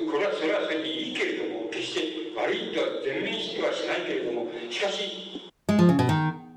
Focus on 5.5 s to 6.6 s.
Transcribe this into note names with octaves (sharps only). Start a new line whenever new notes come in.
G#3
F3
C#3
B2
D#3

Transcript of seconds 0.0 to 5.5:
これは、それはそれでいいけれども、決して悪いとは全面否定はしないけれども、しかし、